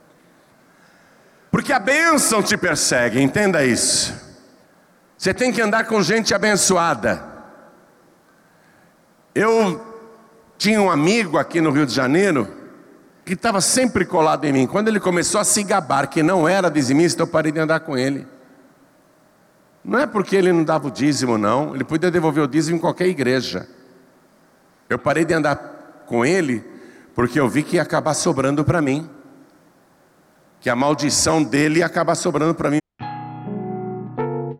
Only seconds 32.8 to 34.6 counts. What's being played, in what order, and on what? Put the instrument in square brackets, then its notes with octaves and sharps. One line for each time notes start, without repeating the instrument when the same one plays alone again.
[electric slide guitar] B2 D#3 G#5
[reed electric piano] F#3 G#3 [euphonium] F#4
[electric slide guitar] C#3 [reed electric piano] B3 A4 A#4 [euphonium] F4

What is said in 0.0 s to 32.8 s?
Porque a bênção te persegue, entenda isso. Você tem que andar com gente abençoada. Eu tinha um amigo aqui no Rio de Janeiro que estava sempre colado em mim. Quando ele começou a se gabar que não era dizimista, eu parei de andar com ele. Não é porque ele não dava o dízimo, não. Ele podia devolver o dízimo em qualquer igreja. Eu parei de andar com ele porque eu vi que ia acabar sobrando para mim. Que a maldição dele ia acabar sobrando para mim.